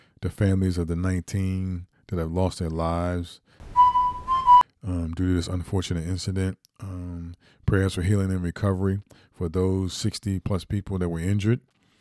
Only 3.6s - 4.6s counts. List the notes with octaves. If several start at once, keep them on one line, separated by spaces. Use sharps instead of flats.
B5
B5
C6
B5